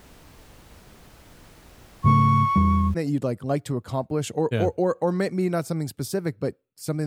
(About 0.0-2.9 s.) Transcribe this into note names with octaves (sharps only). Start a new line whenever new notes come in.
G#2 C#3 A3 C#6
E2 G3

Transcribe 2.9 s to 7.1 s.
that you'd like like to accomplish or Yeah. or, or or maybe not something specific but something